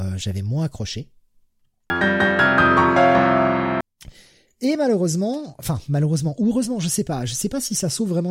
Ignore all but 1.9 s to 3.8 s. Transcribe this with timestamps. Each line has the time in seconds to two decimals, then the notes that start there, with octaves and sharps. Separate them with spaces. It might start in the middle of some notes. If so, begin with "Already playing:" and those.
Already playing: F2 F6 G#6
2.01 G3 G6 A#6
2.20 G3 G6 A#6
2.39 C3 F6 G#6
2.58 F2 D#6 G6
2.77 F2 A#5 C#6
2.96 C3 C#5 F5
3.15 C2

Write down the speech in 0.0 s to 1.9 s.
Euh, j'avais moins accroché.